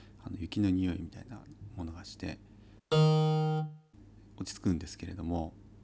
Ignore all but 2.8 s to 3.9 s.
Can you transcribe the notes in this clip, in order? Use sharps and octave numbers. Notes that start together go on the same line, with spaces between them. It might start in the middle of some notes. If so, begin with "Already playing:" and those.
D#3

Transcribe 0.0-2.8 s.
あの雪の匂いみたいなものがして